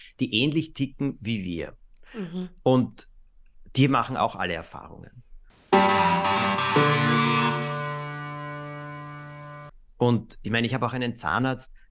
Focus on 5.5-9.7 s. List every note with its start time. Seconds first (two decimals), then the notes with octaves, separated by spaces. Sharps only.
5.73 G2 G3
5.89 G2
5.98 F2
6.24 G2
6.36 A#2
6.41 G2
6.58 C3
6.71 G2
6.76 A#2 D3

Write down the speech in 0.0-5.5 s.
die ähnlich ticken wie wir. Mhm. Und die machen auch alle Erfahrungen.